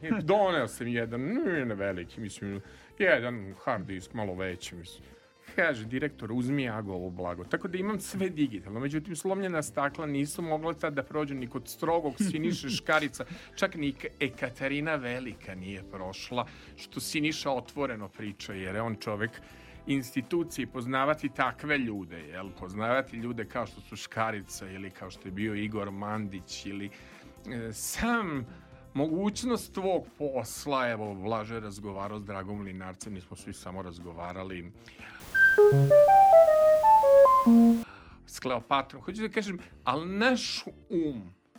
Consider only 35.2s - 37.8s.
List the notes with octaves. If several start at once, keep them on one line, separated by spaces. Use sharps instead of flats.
G6
G#4
C#3
D5
G5
E5
D#5
A5
C#5
C6
A#3